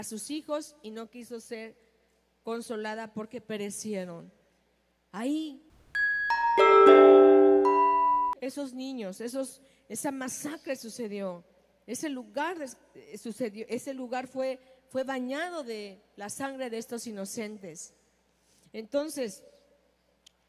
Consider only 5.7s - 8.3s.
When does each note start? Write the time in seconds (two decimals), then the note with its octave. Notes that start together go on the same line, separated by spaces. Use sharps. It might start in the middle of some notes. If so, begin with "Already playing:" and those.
5.95 G#6
6.30 A#5
6.58 G4 A4 D5 E6
6.86 D4 G4 C5 E5
7.65 B5